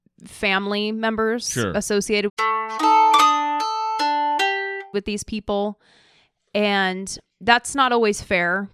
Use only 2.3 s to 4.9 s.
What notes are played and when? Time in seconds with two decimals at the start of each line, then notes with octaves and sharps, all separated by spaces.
2.39 A3
2.79 D#4 A4
3.14 D6
3.19 D4 D#6
3.60 A4
3.99 D4
4.39 G4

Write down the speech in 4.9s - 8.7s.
with these people. And that's not always fair